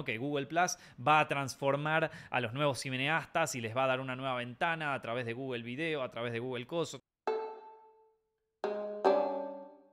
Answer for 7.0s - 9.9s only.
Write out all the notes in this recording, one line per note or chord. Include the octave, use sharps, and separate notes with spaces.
A4
G#3
G3 C#4 D4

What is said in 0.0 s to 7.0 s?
Que Google Plus va a transformar a los nuevos cineastas y les va a dar una nueva ventana a través de Google Video, a través de Google Coso,